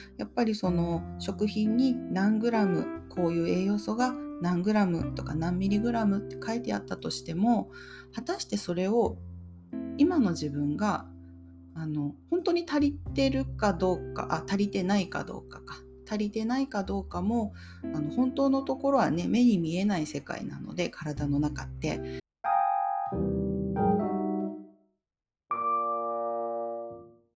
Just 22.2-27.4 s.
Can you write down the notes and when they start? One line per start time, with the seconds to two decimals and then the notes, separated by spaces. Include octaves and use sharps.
22.44 F5 G5 G#5 A#5 D#6
23.12 D#2 C3 D#3 E3 G3
23.76 G#2 F#3 G#3 G#4 A#4 G5
23.99 G3 D#4 F#4 E5
25.51 A#2 D6